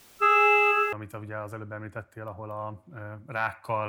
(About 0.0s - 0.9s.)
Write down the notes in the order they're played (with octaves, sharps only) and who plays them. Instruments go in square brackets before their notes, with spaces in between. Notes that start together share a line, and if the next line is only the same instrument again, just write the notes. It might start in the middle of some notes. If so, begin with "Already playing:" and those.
[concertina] G#4 [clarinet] E6